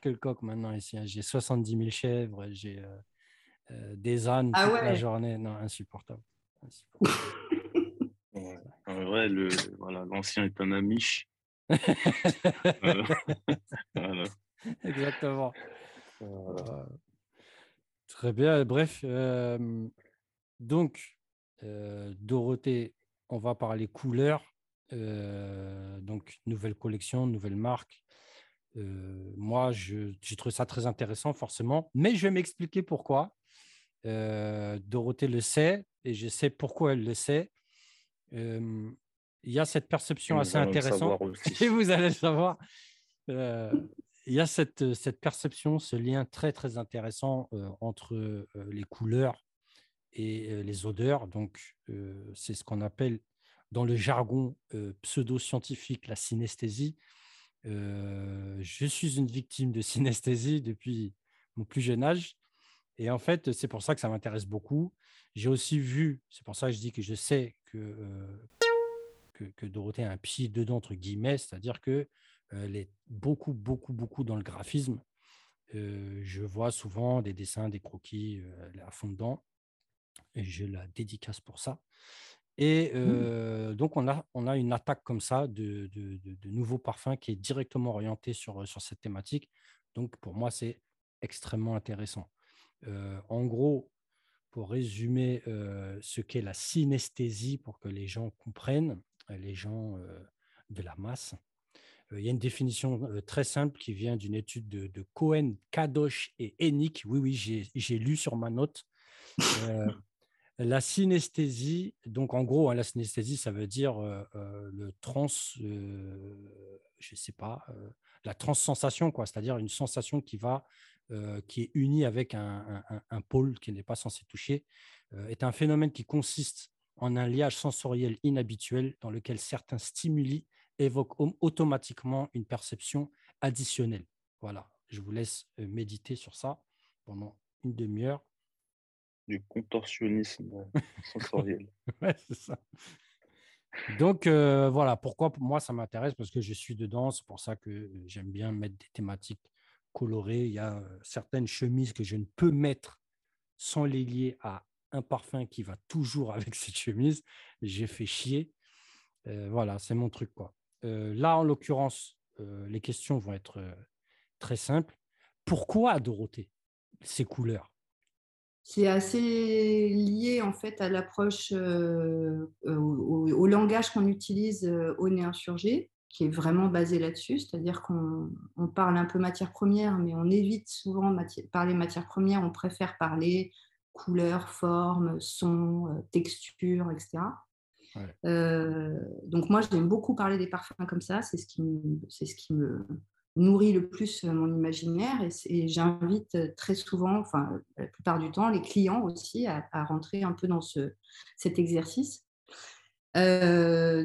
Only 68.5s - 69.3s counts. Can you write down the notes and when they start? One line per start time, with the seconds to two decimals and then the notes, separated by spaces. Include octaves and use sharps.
68.62 A#4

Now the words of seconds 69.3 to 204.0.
que, Dorothée a un pied dedans, entre guillemets, c'est-à-dire qu'elle est beaucoup, beaucoup, beaucoup dans le graphisme. Euh, je vois souvent des dessins, des croquis, euh, à fond dedans. Et je la dédicace pour ça. Et euh, donc, on a, on a une attaque comme ça de, de, nouveaux parfums qui est directement orientée sur, sur cette thématique. Donc, pour moi, c'est extrêmement intéressant. Euh, en gros, pour résumer euh, ce qu'est la synesthésie, pour que les gens comprennent, euh, les gens euh, de la masse, il y a une définition très simple qui vient d'une étude de, de Cohen, Kadosh et Hennig. Oui, oui, j'ai lu sur ma note. La synesthésie, donc en gros, hein, la synesthésie, ça veut dire euh, euh, le trans, euh, je sais pas, la transsensation, quoi, c'est-à-dire une sensation qui va, euh, qui est unie avec un, un- un- un pôle qui n'est pas censé toucher, euh, est un phénomène qui consiste en un liage sensoriel inhabituel dans lequel certains stimuli évoquent au- automatiquement une perception additionnelle. Voilà, je vous laisse euh, méditer sur ça pendant une demi-heure. Du contorsionnisme sensoriel. Ouais, c'est ça. Donc euh, voilà, pourquoi pour moi ça m'intéresse parce que je suis dedans, c'est pour ça que j'aime bien mettre des thématiques colorées. Il y a euh, certaines chemises que je ne peux mettre sans les lier à un parfum qui va toujours avec cette chemise. J'ai fait chier. Euh, voilà, c'est mon truc quoi. Euh, là, en l'occurrence, les questions vont être très simples. Pourquoi Dorothée ces couleurs? C'est assez lié en fait à l'approche, au, langage qu'on utilise au nez qui est vraiment basé là-dessus, c'est-à-dire qu'on on parle un peu matière première, mais on évite souvent mati- parler matière première, on préfère parler couleur, forme, son, euh, texture, etc. Ouais. Euh, donc moi, j'aime beaucoup parler des parfums comme ça, c'est ce qui me, c'est ce qui me nourrit le plus euh, mon imaginaire et, j'invite très souvent, enfin la plupart du temps, les clients aussi à, à rentrer un peu dans ce, cet exercice. Euh,